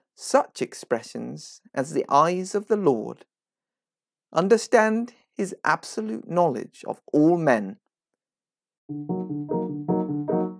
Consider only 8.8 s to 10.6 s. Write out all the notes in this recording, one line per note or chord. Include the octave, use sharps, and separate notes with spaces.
D3
F#3 A#3 D#4
D3
F#3 A#3 D#4
D3
F#3 A#3 D#4
D3
F#3 A#3 D#4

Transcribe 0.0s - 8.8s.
such expressions as the eyes of the Lord, understand his absolute knowledge of all men.